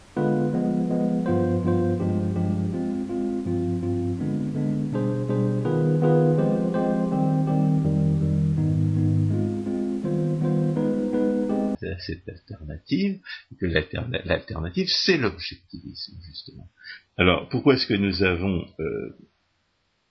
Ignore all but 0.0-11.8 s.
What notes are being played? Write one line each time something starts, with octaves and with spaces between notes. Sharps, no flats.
D3 G#3 B3 F4 B4
F3 G#3 B3
F3 G#3 B3
G2 F3 B3 F4 C5
G2 F3 B3 F4 C5
G2 F3 G#3 D4 G4
G2 F3 G#3 D4 G4
G#3 C4 F4
G#3 C4 F4
G2 F3 C4 F4
G2 F3 C4 F4
D3 G#3 B3 D4
D3 G#3 B3 D4
B2 G3 D4 G#4 C5
B2 G3 D4 G#4 C5
D#3 B3 F4 G#4 B4
D#3 B3 F4 G#4 B4
F3 G#3 C4 G4 C5
F3 G#3 C4 G4 C5
D#3 G3 C4 G4
D#3 G3 C4 G4
F2 D#3 G3
F2 D#3 G3
G#2 D#3 B3 D#4
G#2 D#3 B3 D#4
G#3 C4 F4
G#3 C4 F4
D#3 G3 B3 F4 C5
D#3 G3 B3 F4 C5
G#3 B3 D#4 B4
G#3 B3 D#4 B4
G#3 C4 G4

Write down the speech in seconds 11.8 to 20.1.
cette alternative, et que l'alternative, c'est l'objectivisme, justement. Alors, pourquoi est-ce que nous avons euh,